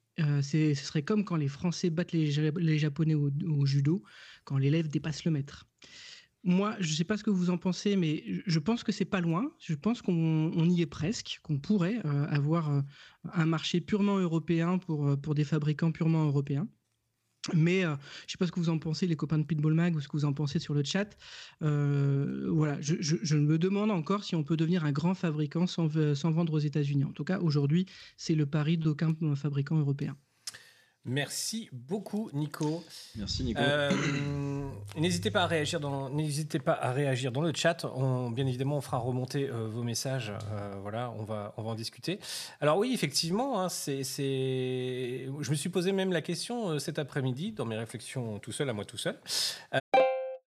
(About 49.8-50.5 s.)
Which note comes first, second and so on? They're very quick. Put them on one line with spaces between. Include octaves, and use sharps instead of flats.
G5 C5 F5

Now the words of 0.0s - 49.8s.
euh, ce serait comme quand les Français battent les, Ja- les Japonais au judo, quand l'élève dépasse le maître. Moi, je ne sais pas ce que vous en pensez, mais je- pense que c'est pas loin. Je pense qu'on on y est presque, qu'on pourrait euh, avoir euh, un marché purement européen pour, euh, pour des fabricants purement européens. Mais je ne sais pas ce que vous en pensez, les copains de Pitbull Mag, ou ce que vous en pensez sur le chat. Voilà, je, je- me demande encore si on peut devenir un grand fabricant sans, sans vendre aux États-Unis. En tout cas, aujourd'hui, c'est le pari d'aucun fabricant européen. Merci beaucoup, Nico. Merci Nico. Euh, n'hésitez pas à réagir dans n'hésitez pas à réagir dans le chat. On, bien évidemment, on fera remonter euh, vos messages. Euh, voilà, on va on va en discuter. Alors oui, effectivement, hein, c'est c'est. Je me suis posé même la question cet après-midi dans mes réflexions tout seul à moi tout seul.